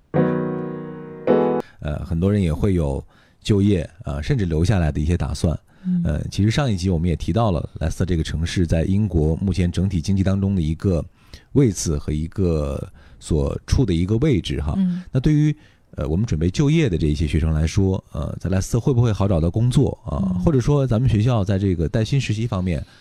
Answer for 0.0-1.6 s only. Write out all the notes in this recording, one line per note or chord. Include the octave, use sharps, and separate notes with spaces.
D#3 F#3 B3
E3 G#3 B3 F#4 A4